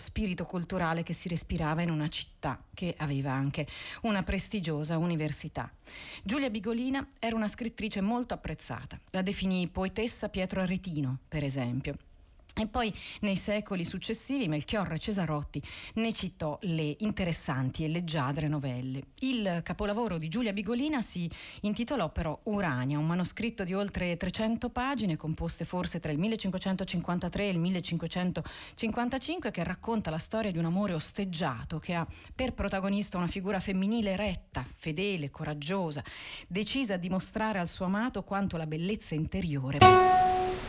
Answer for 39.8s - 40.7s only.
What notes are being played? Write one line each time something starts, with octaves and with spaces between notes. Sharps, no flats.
F#4